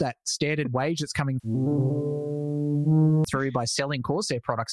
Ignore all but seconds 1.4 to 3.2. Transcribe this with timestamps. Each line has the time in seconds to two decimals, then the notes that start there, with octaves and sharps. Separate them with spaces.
1.43 A2
1.55 C3
1.66 D3
1.78 C3
1.90 D3
2.83 D#3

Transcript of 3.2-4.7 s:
through by selling Corsair products